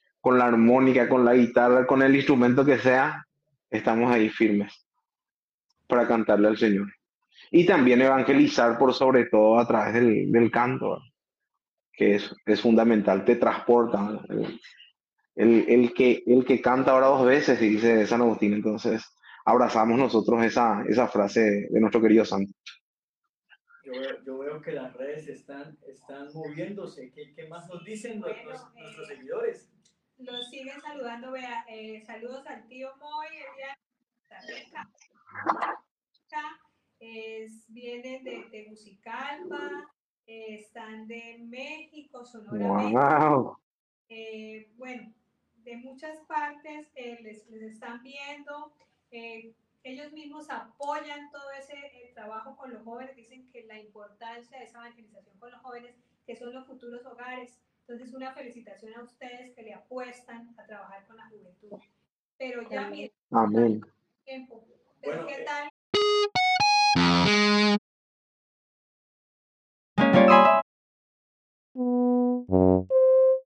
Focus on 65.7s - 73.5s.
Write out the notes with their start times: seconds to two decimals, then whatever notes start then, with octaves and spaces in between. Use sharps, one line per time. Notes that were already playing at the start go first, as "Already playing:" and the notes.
65.95 G#4
66.36 F#5
66.60 G#5
66.96 F2
67.25 G#3
69.98 G#3 A#3 C#4
70.13 G3 A#3 F4 C#5 D5
70.28 G#5 B5 C6 D#6 E6
70.45 E5
71.77 B3
72.51 F#2
72.91 C5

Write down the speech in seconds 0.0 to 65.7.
con la armónica, con la guitarra, con el instrumento que sea, estamos ahí firmes para cantarle al Señor. Y también evangelizar por sobre todo a través del, del canto, ¿verdad? que es, es fundamental, te transporta. ¿verdad? el, el que, el que canta ahora dos veces, y dice San Agustín. Entonces, abrazamos nosotros esa, esa frase de nuestro querido santo. Yo veo, yo veo que las redes están, están moviéndose. ¿Qué, qué más nos dicen Bueno, nuestros, eh, nuestros seguidores? Los siguen saludando, vea, eh, saludos al tío Moy, es, vienen de, de Musicalpa, eh, están de México, Sonora, México. ¡Wow! Eh, bueno, de muchas partes eh, les, les están viendo, eh, ellos mismos apoyan todo ese eh, trabajo con los jóvenes, dicen que la importancia de esa evangelización con los jóvenes, que son los futuros hogares. Entonces, una felicitación a ustedes que le apuestan a trabajar con la juventud. Pero ya miren, Amén. tiempo. Pero Bueno, ¿qué eh, tal?